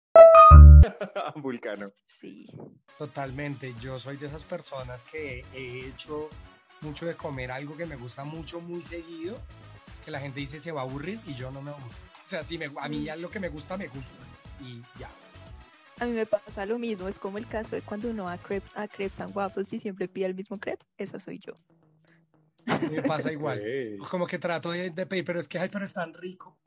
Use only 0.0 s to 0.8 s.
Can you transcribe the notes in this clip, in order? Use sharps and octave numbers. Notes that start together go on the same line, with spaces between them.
E5
D#6
D2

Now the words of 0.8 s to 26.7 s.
Vulcano. Sí, Totalmente. Yo soy de esas personas que he hecho mucho de comer algo que me gusta mucho, muy seguido, que la gente dice se va a aburrir y yo no me aburro. O sea, si me, a mí ya lo que me gusta, me gusta. Y ya. A mí me pasa lo mismo, es como el caso de cuando uno va a, crep- a Crepes and Waffles y siempre pide el mismo crepe, esa soy yo. Me pasa igual. Como que trato de, de pedir, pero es que, ay, pero es tan rico.